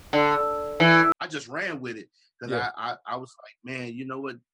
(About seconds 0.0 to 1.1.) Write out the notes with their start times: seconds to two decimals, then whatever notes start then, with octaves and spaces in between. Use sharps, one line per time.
0.13 D3
0.80 E3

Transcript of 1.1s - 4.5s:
I just ran with it because Yeah. I, I I was like, man, you know what?